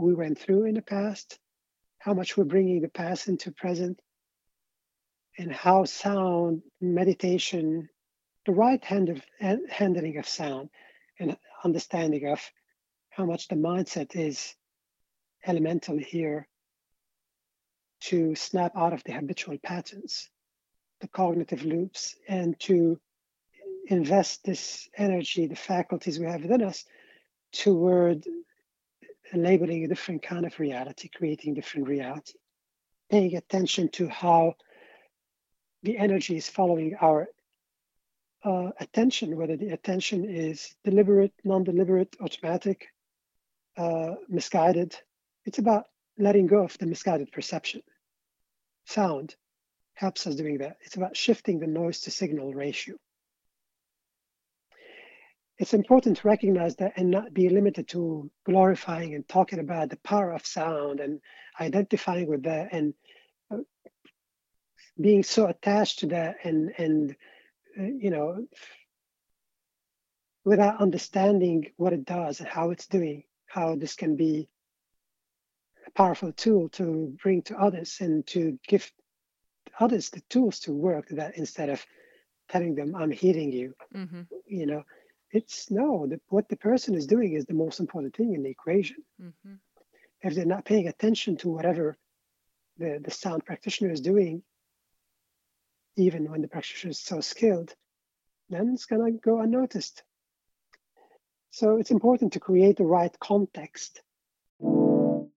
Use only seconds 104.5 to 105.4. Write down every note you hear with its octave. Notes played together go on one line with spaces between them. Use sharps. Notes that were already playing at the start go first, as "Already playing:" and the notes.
D3 E3 A3 B3 D4 E4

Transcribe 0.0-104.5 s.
we went through in the past, how much we're bringing the past into present, and how sound, meditation, the right hand of, handling of sound, and understanding of how much the mindset is elemental here to snap out of the habitual patterns the cognitive loops and to invest this energy, the faculties we have within us, toward labeling a different kind of reality, creating different reality, paying attention to how the energy is following our uh, attention, whether the attention is deliberate, non deliberate, automatic, uh, misguided. It's about letting go of the misguided perception. Sound helps us doing that. It's about shifting the noise to signal ratio. It's important to recognize that and not be limited to glorifying and talking about the power of sound and identifying with that and uh, being so attached to that and and uh, you know without understanding what it does and how it's doing how this can be a powerful tool to bring to others and to give others the tools to work that instead of telling them i'm hearing you mm-hmm. you know it's no the, what the person is doing is the most important thing in the equation mm-hmm. if they're not paying attention to whatever the, the sound practitioner is doing even when the practitioner is so skilled then it's going to go unnoticed so it's important to create the right context